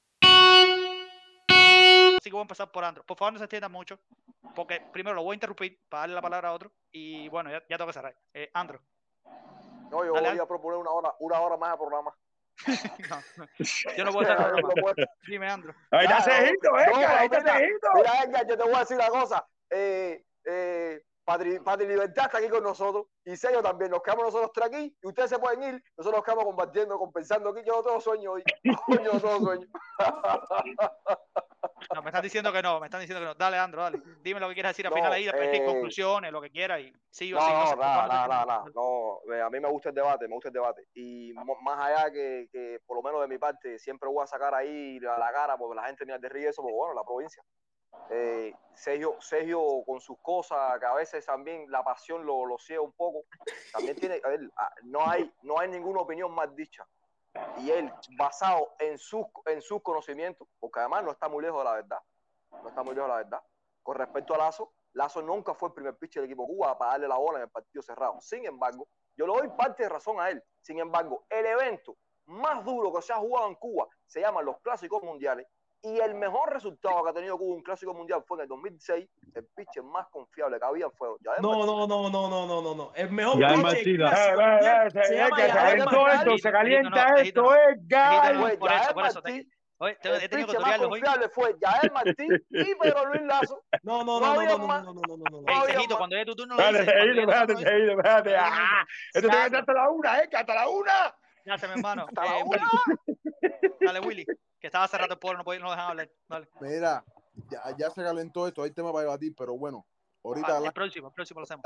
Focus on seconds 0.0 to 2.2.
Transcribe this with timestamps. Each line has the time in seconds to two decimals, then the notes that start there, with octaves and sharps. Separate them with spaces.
0.24 F#4
1.50 F#4